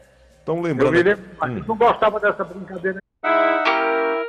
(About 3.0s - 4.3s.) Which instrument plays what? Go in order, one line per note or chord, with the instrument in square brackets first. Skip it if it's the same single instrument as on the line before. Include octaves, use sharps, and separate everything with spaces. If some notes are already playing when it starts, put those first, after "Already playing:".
[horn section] G#3 E4 [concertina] D#4 E5 F#5
[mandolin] A#3 C#4 G4 [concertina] E4 [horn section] A#4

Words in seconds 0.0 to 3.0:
Então lembrando. Eu, lembro, hum. eu não gostava dessa brincadeira